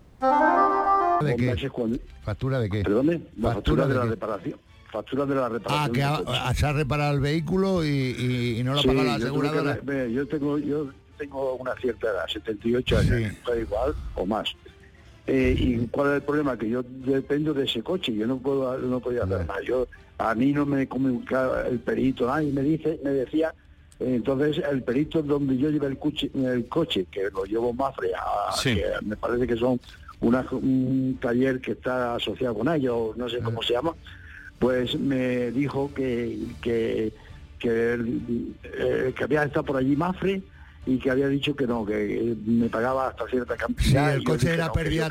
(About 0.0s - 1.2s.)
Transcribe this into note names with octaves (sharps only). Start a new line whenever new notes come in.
C4
D4
D#4
F4
G4
G4
G4
F4